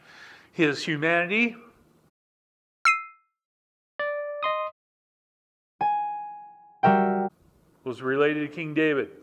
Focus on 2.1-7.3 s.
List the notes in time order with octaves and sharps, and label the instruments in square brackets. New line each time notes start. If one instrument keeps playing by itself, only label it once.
[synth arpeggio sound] E6 C7 D#7
[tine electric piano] D5
D#5 C6 D#6
[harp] G#5
G3 F#4 A#4 E5 G5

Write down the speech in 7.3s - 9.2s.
was related to King David.